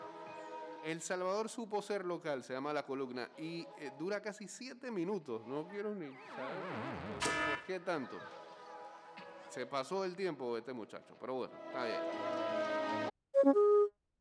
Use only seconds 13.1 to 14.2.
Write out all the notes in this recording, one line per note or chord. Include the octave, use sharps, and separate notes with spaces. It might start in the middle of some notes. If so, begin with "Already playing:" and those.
C#5
C#4
G#4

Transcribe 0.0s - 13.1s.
El Salvador supo ser local, se llama la columna, y eh, dura casi siete minutos. No quiero ni por qué tanto. Se pasó el tiempo este muchacho, pero bueno, está bien.